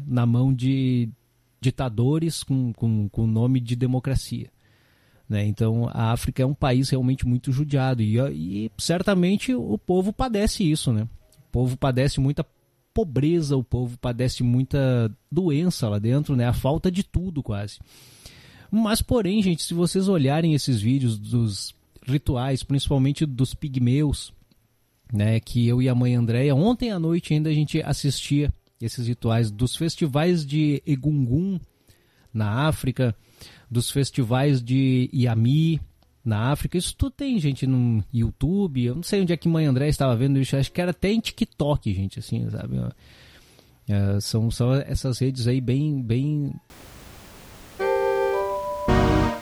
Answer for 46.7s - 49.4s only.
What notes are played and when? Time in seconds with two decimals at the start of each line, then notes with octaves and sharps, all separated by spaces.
47.80 G4 A#4 C5 A5
48.32 D5 B5
48.88 G1 C2 A#3 D#4 F#4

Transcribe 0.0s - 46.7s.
Na mão de ditadores com, com, com nome de democracia. Né? Então a África é um país realmente muito judiado e, e certamente o povo padece isso. Né? O povo padece muita pobreza, o povo padece muita doença lá dentro, né? a falta de tudo quase. Mas, porém, gente, se vocês olharem esses vídeos dos rituais, principalmente dos pigmeus, né, que eu e a mãe Andréia, ontem à noite ainda a gente assistia esses rituais dos festivais de Egungun na África, dos festivais de Iami na África. Isso tudo tem, gente, no YouTube. Eu não sei onde é que mãe André estava vendo isso. Acho que era até em TikTok, gente, assim, sabe? É, são, são essas redes aí bem, bem